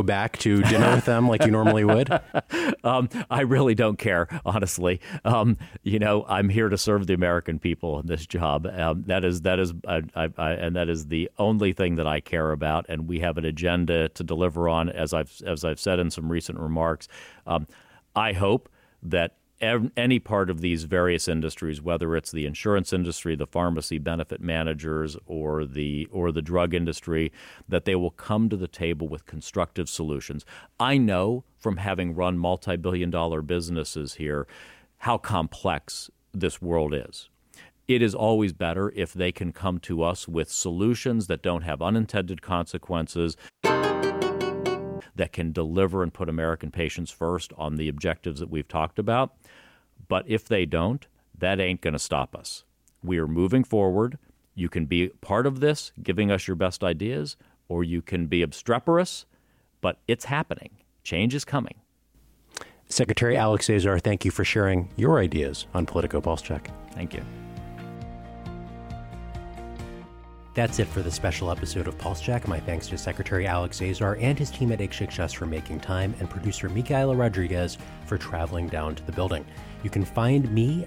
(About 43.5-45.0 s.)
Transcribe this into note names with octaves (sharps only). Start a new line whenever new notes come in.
F2 C3 D#3 G3 A4
G#4
G4
F#4
F#4
F#4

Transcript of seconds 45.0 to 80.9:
that can deliver and put American patients first on the objectives that we've talked about. But if they don't, that ain't going to stop us. We are moving forward. You can be part of this, giving us your best ideas, or you can be obstreperous, but it's happening. Change is coming. Secretary Alex Azar, thank you for sharing your ideas on Politico Pulse Check. Thank you. That's it for the special episode of Pulse Check. My thanks to Secretary Alex Azar and his team at HHS for making time, and producer Micaela Rodriguez for traveling down to the building. You can find me